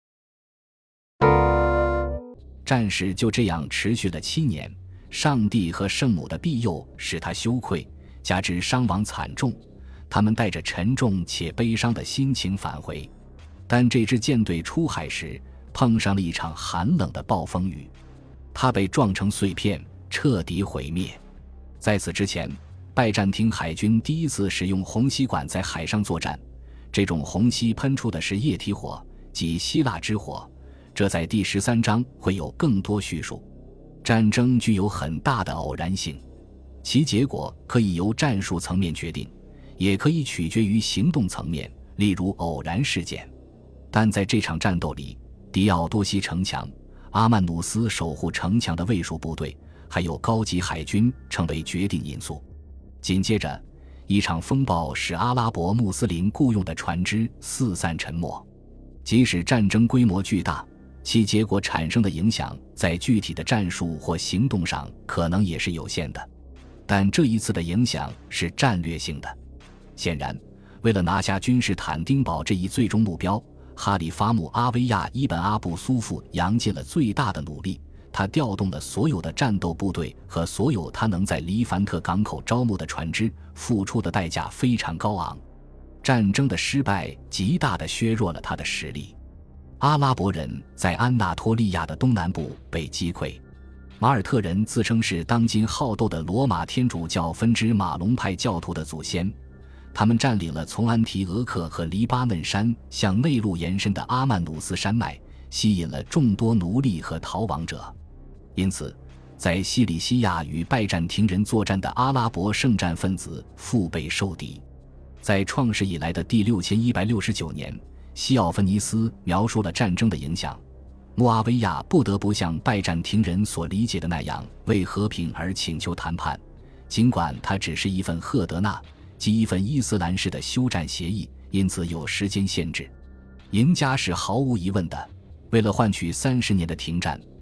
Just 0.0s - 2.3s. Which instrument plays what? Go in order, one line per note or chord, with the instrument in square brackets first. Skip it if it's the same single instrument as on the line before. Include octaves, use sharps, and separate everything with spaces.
[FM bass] C#2 [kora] B3 A4 A#4 [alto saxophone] F4 [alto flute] D5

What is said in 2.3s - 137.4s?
战事就这样持续了七年。上帝和圣母的庇佑使他羞愧，加之伤亡惨重，他们带着沉重且悲伤的心情返回。但这支舰队出海时碰上了一场寒冷的暴风雨，它被撞成碎片，彻底毁灭。在此之前，拜占庭海军第一次使用红吸管在海上作战，这种红吸喷出的是液体火。即希腊之火，这在第十三章会有更多叙述。战争具有很大的偶然性，其结果可以由战术层面决定，也可以取决于行动层面，例如偶然事件。但在这场战斗里，迪奥多西城墙、阿曼努斯守护城墙的卫戍部队，还有高级海军成为决定因素。紧接着，一场风暴使阿拉伯穆斯林雇佣的船只四散沉没。即使战争规模巨大，其结果产生的影响在具体的战术或行动上可能也是有限的。但这一次的影响是战略性的。显然，为了拿下君士坦丁堡这一最终目标，哈里发穆阿维亚伊本阿布苏夫扬尽了最大的努力。他调动了所有的战斗部队和所有他能在黎凡特港口招募的船只，付出的代价非常高昂。战争的失败极大地削弱了他的实力。阿拉伯人在安纳托利亚的东南部被击溃。马尔特人自称是当今好斗的罗马天主教分支马龙派教徒的祖先，他们占领了从安提俄克和黎巴嫩山向内陆延伸的阿曼努斯山脉，吸引了众多奴隶和逃亡者。因此，在西里西亚与拜占庭人作战的阿拉伯圣战分子腹背受敌。在创世以来的第六千一百六十九年，西奥芬尼斯描述了战争的影响。穆阿维亚不得不像拜占庭人所理解的那样为和平而请求谈判，尽管它只是一份赫德纳，及一份伊斯兰式的休战协议，因此有时间限制。赢家是毫无疑问的。为了换取三十年的停战，